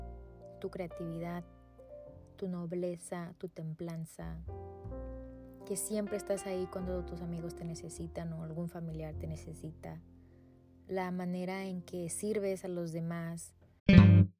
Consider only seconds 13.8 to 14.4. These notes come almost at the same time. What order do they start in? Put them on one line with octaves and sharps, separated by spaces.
G3 F3 G2